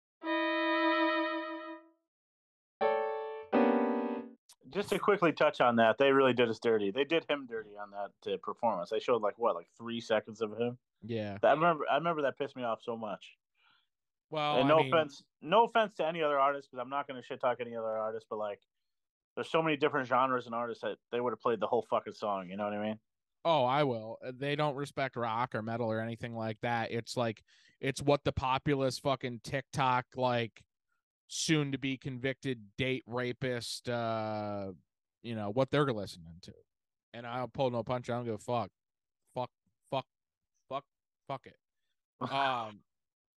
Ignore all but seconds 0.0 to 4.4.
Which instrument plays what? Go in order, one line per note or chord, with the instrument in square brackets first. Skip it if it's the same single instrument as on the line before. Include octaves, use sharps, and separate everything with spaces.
[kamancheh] E4 D#5
[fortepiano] A4 C#5 D5 G5
A#3 B3 C#4 D4 G4 B4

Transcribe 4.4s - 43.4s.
Just to quickly touch on that, they really did us dirty. They did him dirty on that uh, performance. They showed like what, like three seconds of him. yeah. I remember. I remember that pissed me off so much. Well, and I no mean, offense, no offense to any other artist, because I'm not going to shit talk any other artist, but like, there's so many different genres and artists that they would have played the whole fucking song. You know what I mean? Oh, I will. Uh, They don't respect rock or metal or anything like that. It's like it's what the populist fucking TikTok like soon to be convicted date rapist uh you know what they're listening to. And I'll pull no punch, I don't give a fuck. Fuck fuck fuck fuck it. Um